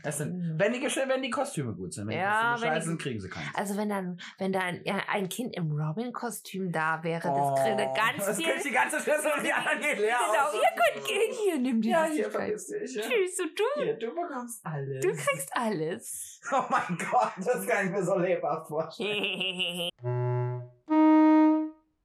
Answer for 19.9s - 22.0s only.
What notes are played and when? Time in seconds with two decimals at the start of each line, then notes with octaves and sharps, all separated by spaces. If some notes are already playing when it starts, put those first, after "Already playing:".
20.01 B2
20.90 D#4